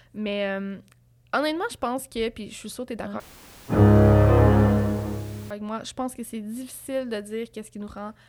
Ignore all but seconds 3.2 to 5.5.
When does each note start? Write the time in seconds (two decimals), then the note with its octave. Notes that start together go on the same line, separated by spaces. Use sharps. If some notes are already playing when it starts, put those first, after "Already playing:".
3.69 C#2 G#2